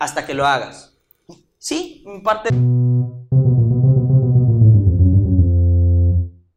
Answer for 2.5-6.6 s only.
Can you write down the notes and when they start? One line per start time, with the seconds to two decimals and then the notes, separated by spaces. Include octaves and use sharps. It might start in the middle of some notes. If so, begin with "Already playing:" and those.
Already playing: B2
3.32 C3
3.45 B2
3.57 A#2
3.70 B2
3.83 C3
3.96 B2
4.09 C3
4.22 B2
4.35 B2
4.48 A#2
4.61 A2
4.74 G2
4.86 F2
4.99 F#2
5.13 G2
5.25 F#2
5.38 F2